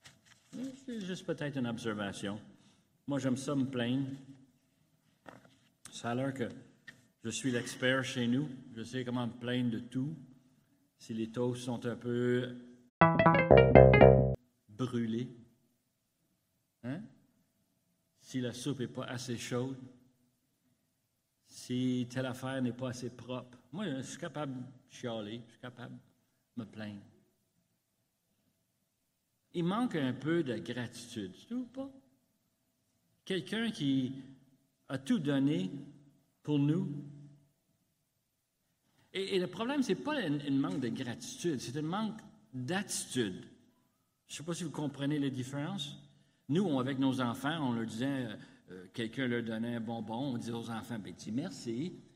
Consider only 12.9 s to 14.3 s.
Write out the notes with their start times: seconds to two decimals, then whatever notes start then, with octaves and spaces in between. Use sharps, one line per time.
13.01 E3 E5
13.19 E5
13.26 E3
13.34 C#5
13.39 C5
13.51 C2
13.57 A#4
13.75 C2 C5
13.94 G#4
14.01 C2 A#4